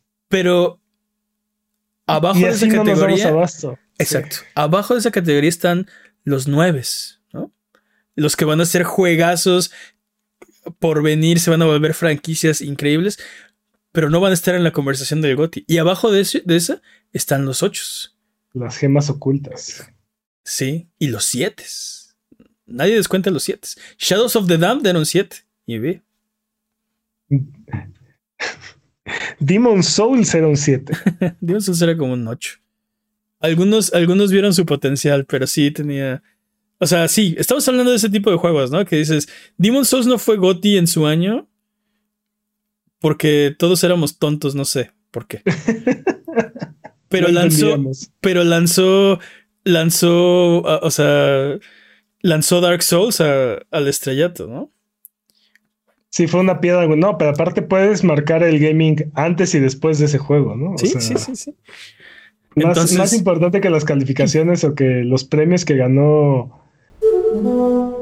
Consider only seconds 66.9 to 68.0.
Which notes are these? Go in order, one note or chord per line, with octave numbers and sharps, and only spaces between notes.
A4
F#4
A4
G#3
B3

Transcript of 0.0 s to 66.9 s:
Pero abajo de esa categoría. Exacto. Abajo de esa categoría están los nueves. Los que van a ser juegazos por venir, se van a volver franquicias increíbles, pero no van a estar en la conversación del GOTI. Y abajo de, de esa están los ocho. Las gemas ocultas. Sí, y los siete. Nadie descuenta los siete. Shadows of the Damned eran siete. Y ve. Demon Souls era un 7. Demon Souls era como un 8. Algunos, algunos vieron su potencial, pero sí tenía. O sea, sí, estamos hablando de ese tipo de juegos, ¿no? Que dices, Demon Souls no fue GOTI en su año porque todos éramos tontos, no sé por qué. Pero lanzó, pero lanzó, lanzó, o sea, lanzó Dark Souls al estrellato, ¿no? Sí, fue una piedra. No, pero aparte puedes marcar el gaming antes y después de ese juego, ¿no? sí, sí, sí, sí. Más, importante que las calificaciones o que los premios que ganó